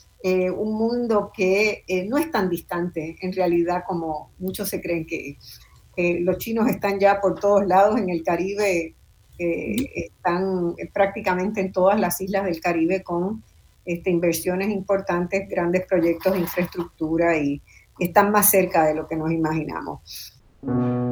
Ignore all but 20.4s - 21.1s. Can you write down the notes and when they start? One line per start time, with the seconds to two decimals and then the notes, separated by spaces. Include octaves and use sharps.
20.63 C#3
20.68 B2